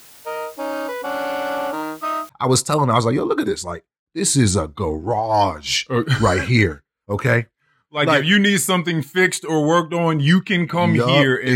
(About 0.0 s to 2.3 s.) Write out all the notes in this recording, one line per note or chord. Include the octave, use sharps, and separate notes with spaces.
A#4 D#5
C#4 D#4
B4
C#4 D4 F#5
D#3 A#4
D#4 E5 D#6